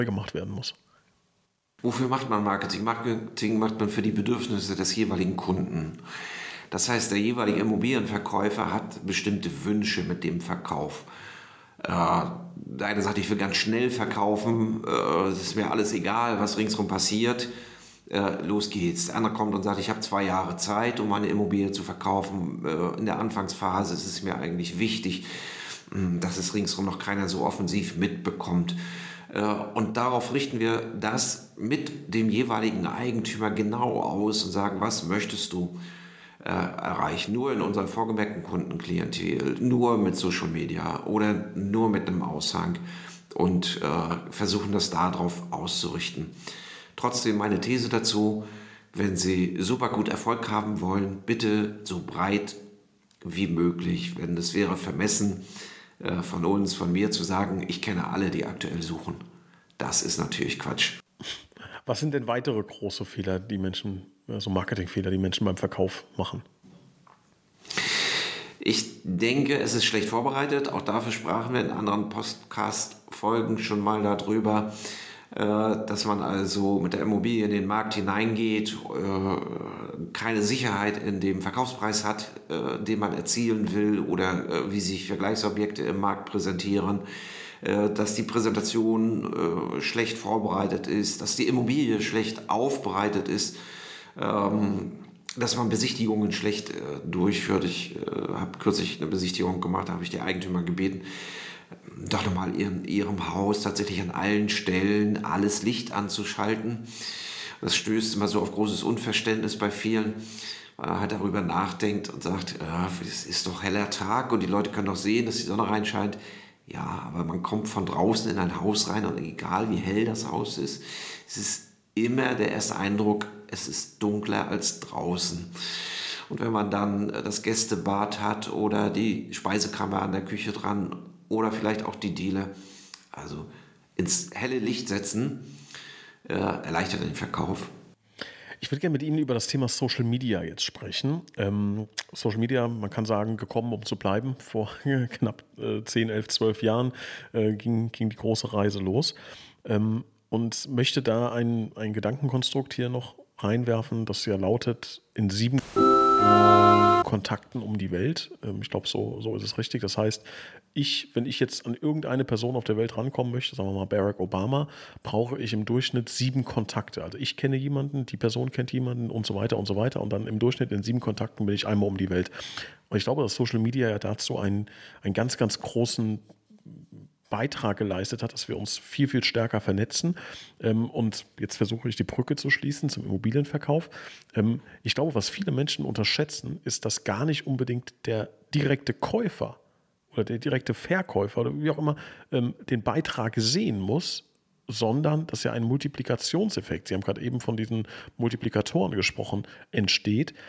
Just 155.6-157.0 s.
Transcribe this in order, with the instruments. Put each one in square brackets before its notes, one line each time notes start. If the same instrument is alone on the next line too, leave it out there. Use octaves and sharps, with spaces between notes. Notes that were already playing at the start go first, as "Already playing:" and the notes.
[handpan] C4 E4 G4 [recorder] E6
[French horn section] G#2 [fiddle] F4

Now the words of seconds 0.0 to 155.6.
gemacht werden muss? Wofür macht man Marketing? Marketing macht man für die Bedürfnisse des jeweiligen Kunden. Das heißt, der jeweilige Immobilienverkäufer hat bestimmte Wünsche mit dem Verkauf. Der eine sagt, ich will ganz schnell verkaufen, äh, es ist mir alles egal, was ringsherum passiert. Äh, los geht's. Der andere kommt und sagt, ich habe zwei Jahre Zeit, um meine Immobilie zu verkaufen. Äh, in der Anfangsphase ist es mir eigentlich wichtig, mh, dass es ringsherum noch keiner so offensiv mitbekommt. Und darauf richten wir das mit dem jeweiligen Eigentümer genau aus und sagen, was möchtest du? Äh, erreichen, nur in unserer vorgemerkten Kundenklientel, nur mit Social Media oder nur mit einem Aushang und äh, versuchen das darauf auszurichten. Trotzdem meine These dazu, wenn Sie super gut Erfolg haben wollen, bitte so breit wie möglich. Wenn es wäre vermessen äh, von uns, von mir zu sagen, ich kenne alle, die aktuell suchen. Das ist natürlich Quatsch. Was sind denn weitere große Fehler, die Menschen, also Marketingfehler, die Menschen beim Verkauf machen? Ich denke, es ist schlecht vorbereitet. Auch dafür sprachen wir in anderen Podcast-Folgen schon mal darüber, äh, dass man also mit der Immobilie in den Markt hineingeht, äh, keine Sicherheit in dem Verkaufspreis hat, äh, den man erzielen will oder wie sich Vergleichsobjekte im Markt präsentieren dass die Präsentation schlecht vorbereitet ist, dass die Immobilie schlecht aufbereitet ist, ähm, dass man Besichtigungen schlecht äh, durchführt. Ich habe kürzlich eine Besichtigung gemacht, da habe ich die Eigentümer gebeten, doch nochmal in ihrem Haus tatsächlich an allen Stellen alles Licht anzuschalten. Das stößt immer so auf großes Unverständnis bei vielen, weil er halt darüber nachdenkt und sagt, ja, es ist doch heller Tag und die Leute können doch sehen, dass die Sonne reinscheint. Ja, aber man kommt von draußen in ein Haus rein und egal wie hell das Haus ist, es ist immer der erste Eindruck, es ist dunkler als draußen. Und wenn man dann äh, das Gästebad hat oder die Speisekammer an der Küche dran oder vielleicht auch die Diele, also ins helle Licht setzen, äh, erleichtert den Verkauf. Ich würde gerne mit Ihnen über das Thema Social Media jetzt sprechen. Ähm, Social Media, man kann sagen, gekommen, um zu bleiben. Vor knapp äh, 10, 11, 12 Jahren äh, ging, ging die große Reise los. Ähm, und möchte da ein, ein Gedankenkonstrukt hier noch reinwerfen, das ja lautet, in sieben